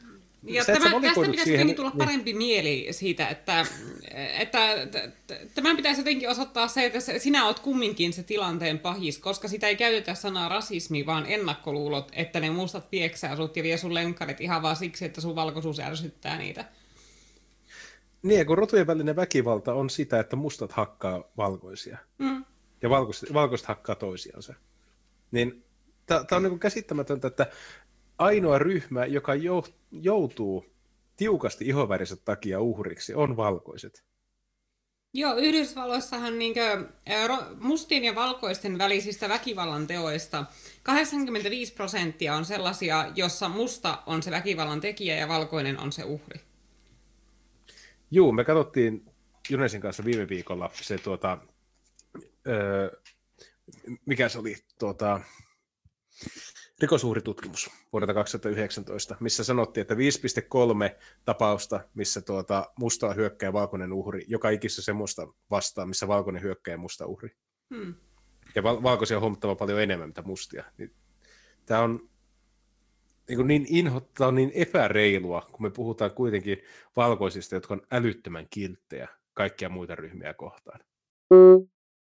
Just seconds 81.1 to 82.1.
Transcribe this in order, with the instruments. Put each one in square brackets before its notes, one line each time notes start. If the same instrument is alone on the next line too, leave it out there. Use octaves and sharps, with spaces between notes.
[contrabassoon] F#3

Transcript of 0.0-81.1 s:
ja se, tämä, tästä pitäisi siihen, tulla niin. parempi niin. mieli siitä, että, että tämän pitäisi jotenkin osoittaa se, että sinä olet kumminkin se tilanteen pahis, koska sitä ei käytetä sanaa rasismi, vaan ennakkoluulot, että ne mustat pieksää sut ja vie sun lenkkarit ihan vaan siksi, että sun valkoisuus ärsyttää niitä. Niin, kun rotujen välinen väkivalta on sitä, että mustat hakkaa valkoisia. Mm. Ja valkoiset, valkoiset hakkaa toisiansa. Niin tämä on niin käsittämätöntä, että ainoa ryhmä, joka joutuu tiukasti ihoväriset takia uhriksi, on valkoiset. Joo, Yhdysvalloissahan niin mustin ja valkoisten välisistä väkivallan teoista 85 prosenttia on sellaisia, jossa musta on se väkivallan tekijä ja valkoinen on se uhri. Joo, me katsottiin Junesin kanssa viime viikolla se tuota, öö, mikä se oli, tuota, rikosuhritutkimus vuodelta 2019, missä sanottiin, että 5,3 tapausta, missä tuota, musta hyökkää valkoinen uhri, joka ikissä semmoista vastaan, missä valkoinen hyökkää musta uhri. Hmm. Ja val- valkoisia on huomattava paljon enemmän, mitä mustia. Niin, tämä on niin, niin inhottava, niin epäreilua, kun me puhutaan kuitenkin valkoisista, jotka on älyttömän kilttejä kaikkia muita ryhmiä kohtaan.